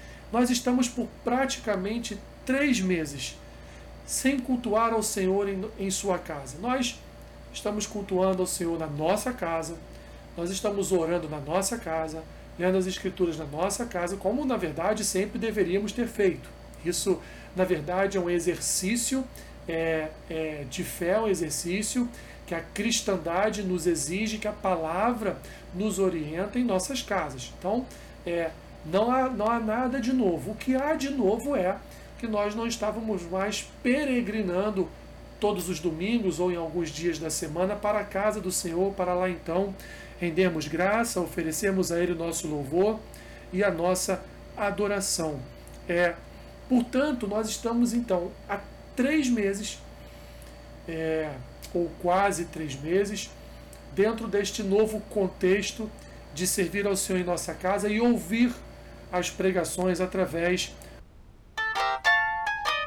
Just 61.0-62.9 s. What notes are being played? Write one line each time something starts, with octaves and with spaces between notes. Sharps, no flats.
A4
G4 A#4 C5 E5
F5 A5 C#6
G#5
D5 D#5 D#6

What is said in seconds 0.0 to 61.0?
Nós estamos por praticamente três meses sem cultuar ao Senhor em, em sua casa. Nós estamos cultuando ao Senhor na nossa casa, nós estamos orando na nossa casa, lendo as Escrituras na nossa casa, como na verdade sempre deveríamos ter feito. Isso, na verdade, é um exercício é, é, de fé, um exercício que a cristandade nos exige, que a palavra nos orienta em nossas casas. Então, é, não há, não há nada de novo. O que há de novo é que nós não estávamos mais peregrinando todos os domingos ou em alguns dias da semana para a casa do Senhor, para lá então rendermos graça, oferecermos a Ele o nosso louvor e a nossa adoração. É, portanto, nós estamos então há três meses, é, ou quase três meses, dentro deste novo contexto de servir ao Senhor em nossa casa e ouvir as pregações através